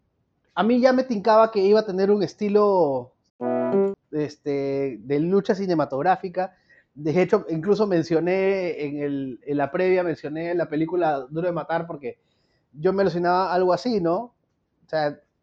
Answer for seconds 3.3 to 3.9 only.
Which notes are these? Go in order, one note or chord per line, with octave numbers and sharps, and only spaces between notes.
B2 B3 E4
G3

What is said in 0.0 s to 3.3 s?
a mí ya me tincaba que iba a tener un estilo